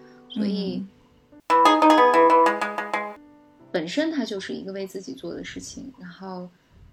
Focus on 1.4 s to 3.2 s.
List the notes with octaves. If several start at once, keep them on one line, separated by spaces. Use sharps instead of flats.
E3
D#4 G#4
D#4
G#4
B3
E3
E3
G#3
G#3
G#3
G#3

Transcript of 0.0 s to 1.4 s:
所以